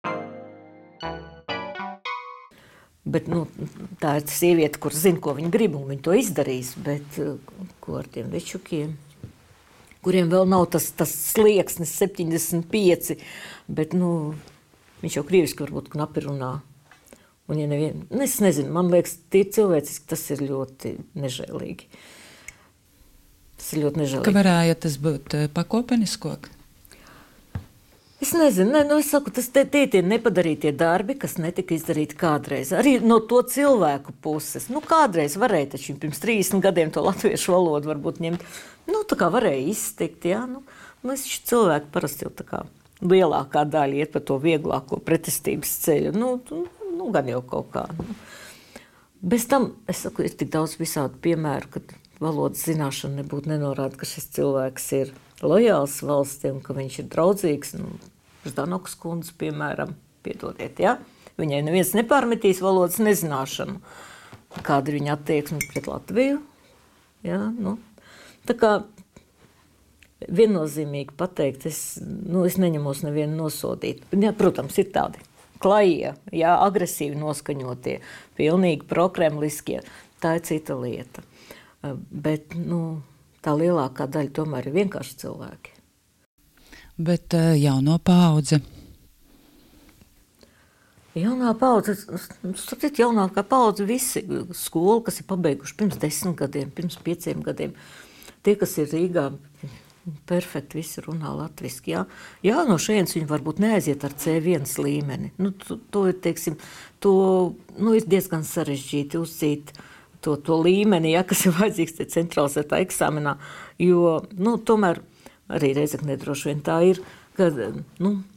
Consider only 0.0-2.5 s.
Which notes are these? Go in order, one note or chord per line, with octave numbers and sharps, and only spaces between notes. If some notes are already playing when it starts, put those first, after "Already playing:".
G#2 D#3 F3 A#3 C4 C7
D2 E3 F#6
F#2 A#2 D4 G#5 B5 D7
G3 F#4
B4 C6 C#6 D#6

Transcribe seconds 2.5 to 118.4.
Bet, nu, tā ir sieviete, kur zina, ko viņa grib, un viņa to izdarīs. Bet ko ar tiem večukiem? Kuriem vēl nav tas, tas slieksnis, 75. Bet, nu, viņš jau krieviski varbūt knapi runā. Un, ja nevien, nu, es nezinu, man liekas, tie cilvēciski tas ir ļoti nežēlīgi. Tas ir ļoti nežēlīgi. Ka varētu tas būt eh, pakopeniskāk? Es nezinu, ne, nu es saku, tas tie, tie ir nepadarītie darbi, kas netika izdarīti kādreiz. Arī no to cilvēku puses. Nu, kādreiz varēja taču pirms 30 gadiem to latviešu valodu varbūt ņemt. Nu, tā kā varēja iztikt, jā. Nu, nu, cilvēki parasti jau tā kā lielākā daļa iet pa to vieglāko pretestības ceļu. Nu, nu, gan jau kaut kā. Nu. Bez tam, es saku, ir tik daudz visādu piemēru, kad valodas zināšana nebūtu nenorāda, ka šis cilvēks ir lojāls valstīm, ka viņš ir draudzīgs. Nu, Ždanokas kundze, piemēram, piedodiet, ja? viņai neviens nepārmetīs valodas nezināšanu. Kāda ir viņa attieksme pret Latviju? Ja? Nu, tā kā viennozīmīgi pateikt, es, nu, es neņemos nevienu nosodīt. Ja, protams, ir tādi klajie, jā, agresīvi noskaņotie, pilnīgi prokremliskie. Tā ir cita lieta. Bet nu, tā lielākā daļa tomēr ir vienkārši cilvēki bet uh, jauno paudze. Jaunā paudze, saprotiet, jaunākā paudze, visi skolu, kas ir pabeiguši pirms desmit gadiem, pirms pieciem gadiem, tie, kas ir Rīgā, perfekti visi runā latviešu. Jā. jā, no šejienes viņi varbūt neaiziet ar C1 līmeni. Nu, to, to, teiksim, to nu, ir diezgan sarežģīti uzcīt. To, to līmeni, ja, kas ir vajadzīgs centralizētā eksāmenā, jo nu, tomēr arī Reizekne droši vien tā ir, ka nu,